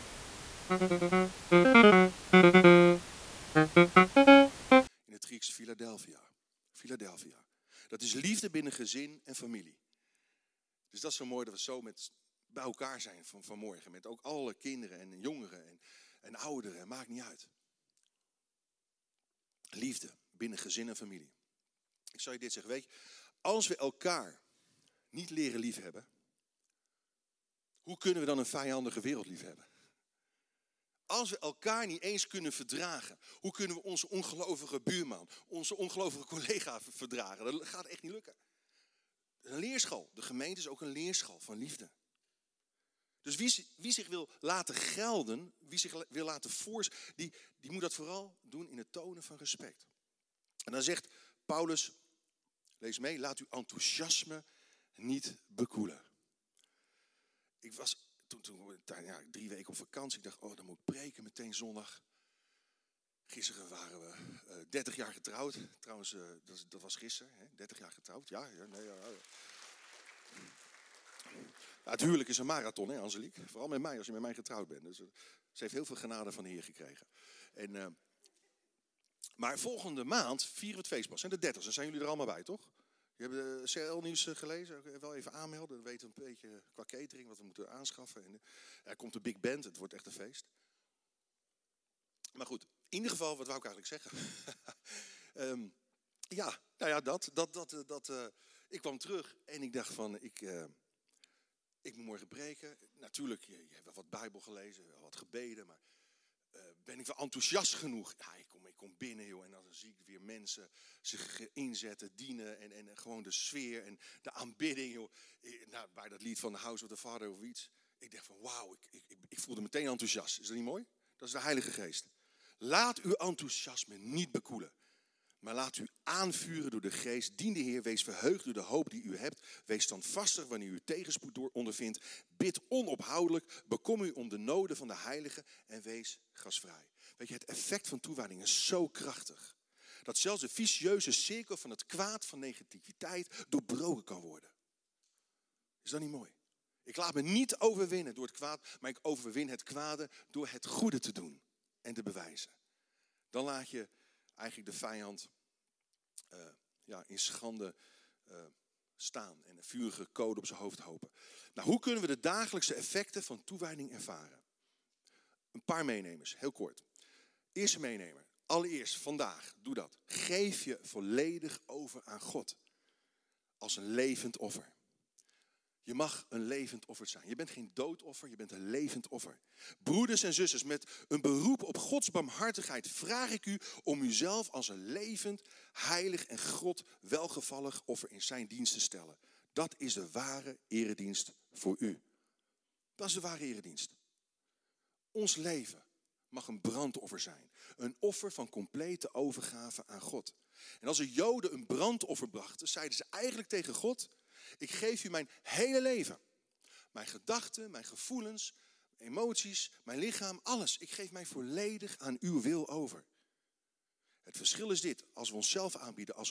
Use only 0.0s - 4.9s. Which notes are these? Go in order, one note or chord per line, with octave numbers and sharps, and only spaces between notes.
F#3
F#3
F3
F3
F#3
F3
C4
A#3
G#3
F#3
F#3
F3
F#3
F3
D#3
F3
F#3
C#4
C#4
C4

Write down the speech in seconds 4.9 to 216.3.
in het Grieks Philadelphia. Philadelphia. Dat is liefde binnen gezin en familie. Dus dat is zo mooi dat we zo met, bij elkaar zijn van, vanmorgen. Met ook alle kinderen en jongeren en, en ouderen. Maakt niet uit. Liefde binnen gezin en familie. Ik zou je dit zeggen. Weet je, als we elkaar niet leren liefhebben. Hoe kunnen we dan een vijandige wereld liefhebben? Als we elkaar niet eens kunnen verdragen, hoe kunnen we onze ongelovige buurman, onze ongelovige collega verdragen? Dat gaat echt niet lukken. Een leerschool. De gemeente is ook een leerschool van liefde. Dus wie, wie zich wil laten gelden, wie zich wil laten voor, die, die moet dat vooral doen in het tonen van respect. En dan zegt Paulus, lees mee, laat uw enthousiasme niet bekoelen. Ik was toen, toen ja, drie weken op vakantie. Ik dacht, oh, dan moet ik preken meteen zondag. Gisteren waren we uh, eh, 30 jaar getrouwd. Trouwens, uh, dat, dat, was gisteren. Hè? 30 jaar getrouwd. Ja, ja, nee, ja, ja. Het huwelijk is een marathon, hè, Angelique? Vooral met mij, als je met mij getrouwd bent. Dus, uh, ze heeft heel veel genade van de Heer gekregen. En Maar volgende maand vieren we het feestpas. En de 30 dan zijn jullie er allemaal bij, toch? Je hebt de CL-nieuws gelezen. Wel even aanmelden. Dan weten we een beetje qua catering wat we moeten aanschaffen. En er komt de big band. Het wordt echt een feest. Maar goed, in ieder geval, wat wou ik eigenlijk zeggen? um, ja, nou ja, dat. dat, dat, dat ik kwam terug en ik dacht van, ik, ik moet morgen preken. Natuurlijk, je, je hebt wel wat Bijbel gelezen, wel wat gebeden, maar uh, ben ik wel enthousiast genoeg? Ja, ik kom, ik kom binnen, joh, en dan zie ik weer mensen zich inzetten, dienen en, en gewoon de sfeer en de aanbidding, joh. Nou, bij dat lied van The House of the Father of iets. Ik dacht van, wauw, ik, ik, ik voelde meteen enthousiast. Is dat niet mooi? Dat is de Heilige Geest. Laat uw enthousiasme niet bekoelen. Maar laat u aanvuren door de geest. Dien de Heer, wees verheugd door de hoop die u hebt. Wees standvastig wanneer u tegenspoed door ondervindt. Bid onophoudelijk. Bekom u om de noden van de heiligen en wees gasvrij. Weet je, het effect van toewijding is zo krachtig. Dat zelfs de vicieuze cirkel van het kwaad, van negativiteit, doorbroken kan worden. Is dat niet mooi? Ik laat me niet overwinnen door het kwaad, maar ik overwin het kwade door het goede te doen en te bewijzen. Dan laat je eigenlijk de vijand uh, ja, in schande uh, staan en een vurige code op zijn hoofd hopen. Nou, hoe kunnen we de dagelijkse effecten van toewijding ervaren? Een paar meenemers, heel kort. Eerste meenemer, allereerst vandaag, doe dat. Geef je volledig over aan God als een levend offer. Je mag een levend offer zijn. Je bent geen doodoffer, je bent een levend offer. Broeders en zusters, met een beroep op Gods barmhartigheid vraag ik u om uzelf als een levend, heilig en God welgevallig offer in zijn dienst te stellen. Dat is de ware eredienst voor u. Dat is de ware eredienst. Ons leven mag een brandoffer zijn. Een offer van complete overgave aan God. En als de Joden een brandoffer brachten, zeiden ze eigenlijk tegen God ik geef u mijn hele leven. Mijn gedachten, mijn gevoelens, emoties, mijn lichaam, alles. Ik geef mij volledig aan uw wil over. Het verschil is dit, als we onszelf aanbieden als